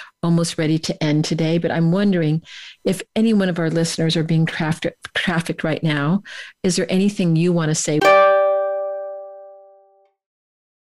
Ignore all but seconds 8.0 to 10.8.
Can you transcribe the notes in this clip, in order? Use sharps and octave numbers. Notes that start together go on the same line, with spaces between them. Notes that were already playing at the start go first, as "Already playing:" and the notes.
G4 D5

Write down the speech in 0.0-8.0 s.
almost ready to end today, but I'm wondering if any one of our listeners are being trafficked, trafficked right now. Is there anything you want to say?